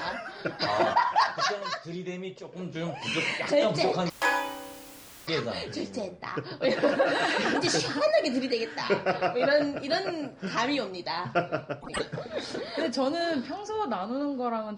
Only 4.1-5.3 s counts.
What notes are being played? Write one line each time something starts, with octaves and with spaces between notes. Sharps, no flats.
C#4 D#4 G4 B4